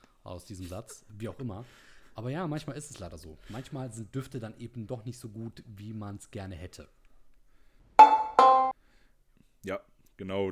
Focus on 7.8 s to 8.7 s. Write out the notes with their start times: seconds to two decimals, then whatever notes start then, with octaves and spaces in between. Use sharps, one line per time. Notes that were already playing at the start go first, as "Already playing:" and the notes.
7.99 A5
8.39 C4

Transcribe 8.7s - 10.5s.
Ja, genau.